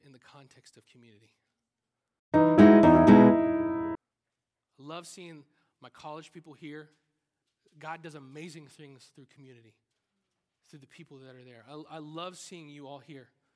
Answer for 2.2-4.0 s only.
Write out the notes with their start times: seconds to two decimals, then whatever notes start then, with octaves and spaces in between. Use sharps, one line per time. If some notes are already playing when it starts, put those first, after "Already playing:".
2.34 E3 D#4
2.58 G#3 D#4 E4 F#4
2.83 E2 D#4
2.95 E4
3.07 B2 G#3 B3 D#4 E4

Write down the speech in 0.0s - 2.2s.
in the context of community.